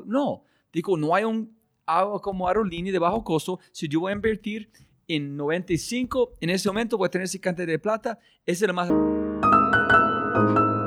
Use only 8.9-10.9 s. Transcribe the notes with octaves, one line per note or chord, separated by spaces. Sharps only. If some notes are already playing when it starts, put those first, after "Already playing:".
Already playing: D#2 D#3 G#3 D#4
D#6
E6
F#6
F#6
E6
A2 G#3 C4 D#4 D#6
E6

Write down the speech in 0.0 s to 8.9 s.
No, dijo, no hay un como aerolínea de bajo costo, si yo voy a invertir en 95, en ese momento voy a tener ese cantidad de plata, es el más